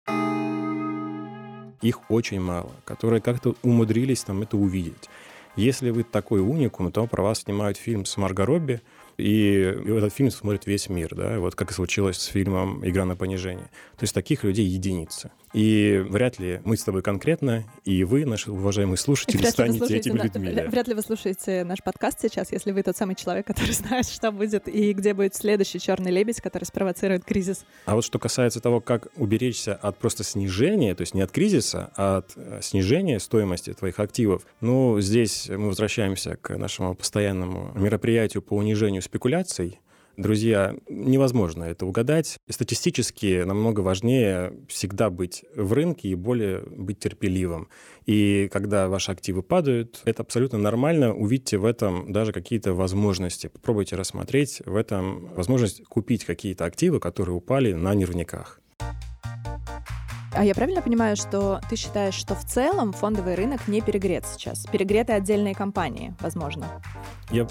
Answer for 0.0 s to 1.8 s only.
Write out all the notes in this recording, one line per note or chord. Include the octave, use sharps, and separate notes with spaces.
C3 A3 D#4 G#4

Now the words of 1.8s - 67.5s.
их очень мало, которые как-то умудрились там это увидеть. Если вы такой уникум, то про вас снимают фильм с Марго Робби, и, этот фильм смотрит весь мир, да, вот как и случилось с фильмом «Игра на понижение». То есть таких людей единицы. И вряд ли мы с тобой конкретно, и вы, наши уважаемые слушатели, станете этими на... людьми. Да. Вряд ли вы слушаете наш подкаст сейчас, если вы тот самый человек, который знает, что будет и где будет следующий черный лебедь, который спровоцирует кризис. А вот что касается того, как уберечься от просто снижения, то есть не от кризиса, а от э, снижения стоимости твоих активов, ну, здесь мы возвращаемся к нашему постоянному мероприятию по унижению спекуляций, Друзья, невозможно это угадать. Статистически намного важнее всегда быть в рынке и более быть терпеливым. И когда ваши активы падают, это абсолютно нормально. Увидьте в этом даже какие-то возможности. Попробуйте рассмотреть в этом возможность купить какие-то активы, которые упали на нервниках. А я правильно понимаю, что ты считаешь, что в целом фондовый рынок не перегрет сейчас? Перегреты отдельные компании, возможно? Я